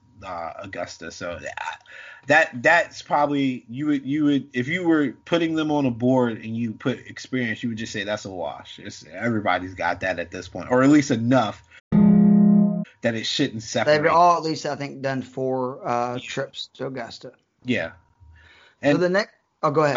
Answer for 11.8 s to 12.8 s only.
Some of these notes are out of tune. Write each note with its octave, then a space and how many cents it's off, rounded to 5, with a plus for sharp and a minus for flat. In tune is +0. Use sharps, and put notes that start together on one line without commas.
F3 +0 G#3 +0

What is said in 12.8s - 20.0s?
that it shouldn't separate. They've all at least I think done four uh, trips to Augusta. yeah. so the next, oh, go ahead.